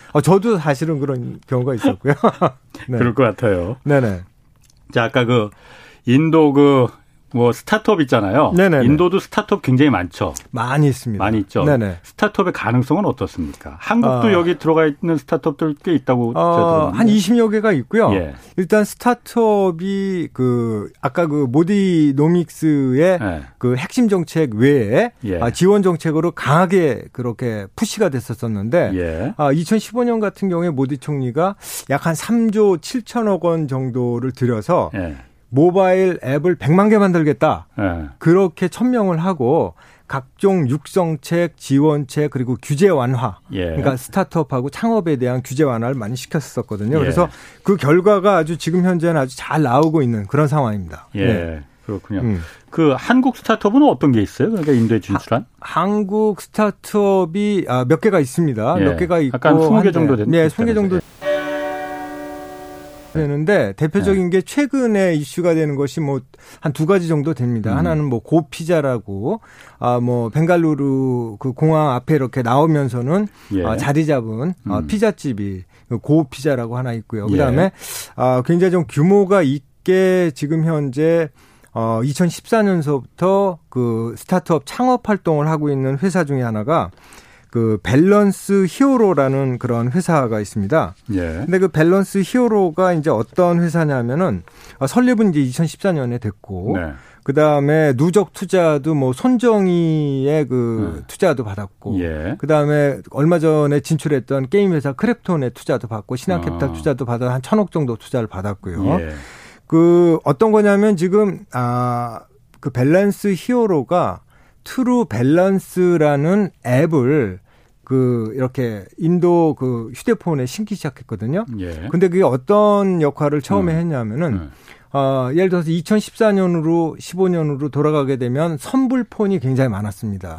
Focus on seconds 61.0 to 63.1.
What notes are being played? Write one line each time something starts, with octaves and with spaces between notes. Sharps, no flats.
D3 F#3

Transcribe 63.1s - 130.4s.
되는데 대표적인 예. 게 최근에 이슈가 되는 것이 뭐 한 두 가지 정도 됩니다. 음. 하나는 뭐 고피자라고 아 뭐 벵갈루루 그 공항 앞에 이렇게 나오면서는 예. 아, 자리 잡은 아, 음. 아, 피자집이 그 고피자라고 하나 있고요. 그다음에 예. 아 굉장히 좀 규모가 있게 지금 현재 어 2014년서부터 그 스타트업 창업 활동을 하고 있는 회사 중에 하나가 그 밸런스 히어로라는 그런 회사가 있습니다. 예. 근데 그 밸런스 히어로가 이제 어떤 회사냐면은 어, 설립은 이제 2014년에 됐고 네. 그 다음에 누적 투자도 뭐 손정희의 그 네. 투자도 받았고, 예. 그 다음에 얼마 전에 진출했던 게임 회사 크래프톤의 투자도 받고 신한캐피탈 아. 투자도 받아 한 천억 정도 투자를 받았고요. 예. 그 어떤 거냐면 지금 아 그 밸런스 히어로가 트루 밸런스라는 앱을 그 이렇게 인도 그 휴대폰에 싣기 시작했거든요. 예. 근데 그게 어떤 역할을 처음에 음. 했냐면은 음. 어, 예를 들어서 2014년으로 15년으로 돌아가게 되면 선불폰이 굉장히 많았습니다.